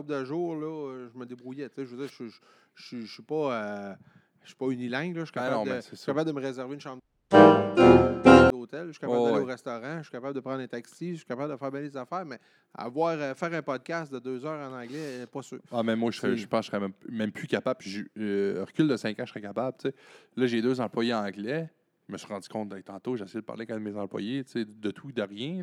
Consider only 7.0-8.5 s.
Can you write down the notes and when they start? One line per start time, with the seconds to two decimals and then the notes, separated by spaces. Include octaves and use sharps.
7.32 G#2 E3 G3 A#3
7.78 E2 B2 G3 C4 F4
8.24 E2 B2 G3 C4 F4